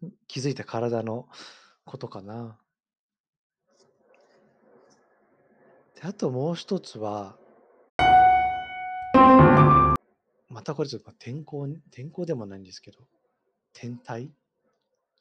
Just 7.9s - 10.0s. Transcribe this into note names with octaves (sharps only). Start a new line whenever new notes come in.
F#5
C4
D2
D6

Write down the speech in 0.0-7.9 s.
気づいた体のことかな。で、あともう一つは、